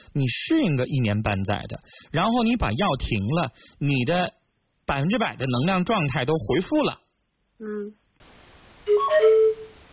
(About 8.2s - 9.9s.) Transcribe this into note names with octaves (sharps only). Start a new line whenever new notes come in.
G#4
C#6
D#5
A4